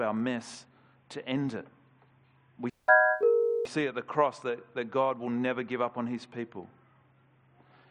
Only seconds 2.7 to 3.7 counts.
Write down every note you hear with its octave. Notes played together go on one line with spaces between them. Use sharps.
D#5 F#5 B5 F6 G6 G#6
G#4 A#4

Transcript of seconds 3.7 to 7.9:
see at the cross that, that God will never give up on his people.